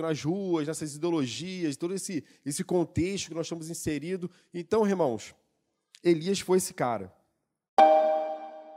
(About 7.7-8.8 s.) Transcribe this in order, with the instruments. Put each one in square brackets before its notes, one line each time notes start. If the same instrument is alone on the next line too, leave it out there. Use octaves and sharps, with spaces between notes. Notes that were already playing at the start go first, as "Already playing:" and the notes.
[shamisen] D#4 G5